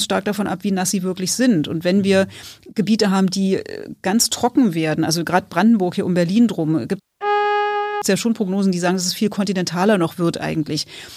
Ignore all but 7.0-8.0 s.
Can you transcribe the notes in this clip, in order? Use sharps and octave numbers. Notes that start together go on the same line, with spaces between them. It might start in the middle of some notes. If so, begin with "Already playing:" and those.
G#4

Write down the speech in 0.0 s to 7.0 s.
stark davon ab, wie nass sie wirklich sind. Und wenn wir Gebiete haben, die äh, ganz trocken werden, also gerade Brandenburg hier um Berlin drum, gibt